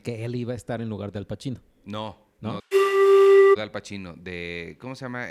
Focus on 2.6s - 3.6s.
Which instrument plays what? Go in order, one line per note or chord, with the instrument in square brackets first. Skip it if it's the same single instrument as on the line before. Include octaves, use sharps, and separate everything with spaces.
[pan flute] G4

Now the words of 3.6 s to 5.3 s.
de Al Pacino, de ¿cómo se llama?